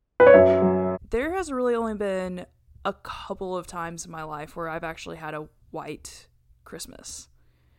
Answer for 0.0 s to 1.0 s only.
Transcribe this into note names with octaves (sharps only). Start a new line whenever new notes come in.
B4
C#5
F#2 E5
F#3